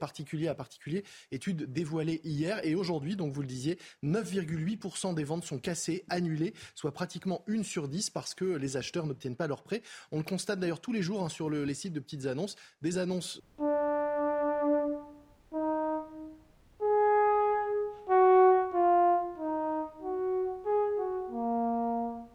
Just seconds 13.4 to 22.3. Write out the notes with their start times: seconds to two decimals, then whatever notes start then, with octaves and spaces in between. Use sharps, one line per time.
13.60 D4
15.53 D#4
16.82 G#4
18.09 F#4
18.73 F4
19.38 D#4
20.02 F#4
20.65 G#4
20.97 F#4
21.30 A#3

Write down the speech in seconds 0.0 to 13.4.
particulier à particulier, étude dévoilée hier. Et aujourd'hui, donc vous le disiez, 9,8% des ventes sont cassées, annulées, soit pratiquement une sur 10 parce que les acheteurs n'obtiennent pas leur prêt. On le constate d'ailleurs tous les jours hein, sur les sites de petites annonces. Des annonces